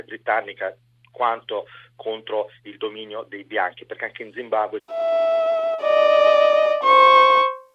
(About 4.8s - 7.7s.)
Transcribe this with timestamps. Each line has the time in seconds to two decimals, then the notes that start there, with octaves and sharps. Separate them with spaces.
4.94 E5
5.82 D5 D#5
6.84 C5 C#6